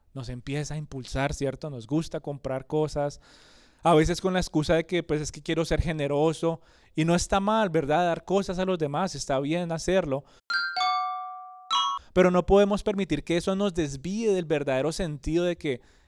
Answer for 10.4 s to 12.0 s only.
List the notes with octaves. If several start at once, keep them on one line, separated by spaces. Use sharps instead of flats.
F6 G6
F#5 D6
B5 C#6 E6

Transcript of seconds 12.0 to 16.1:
pero no podemos permitir que eso nos desvíe del verdadero sentido de que